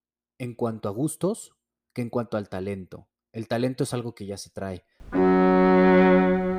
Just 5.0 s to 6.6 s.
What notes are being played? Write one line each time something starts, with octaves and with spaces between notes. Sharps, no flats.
F#2 F#3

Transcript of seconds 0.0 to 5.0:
en cuanto a gustos que en cuanto al talento. El talento es algo que ya se trae.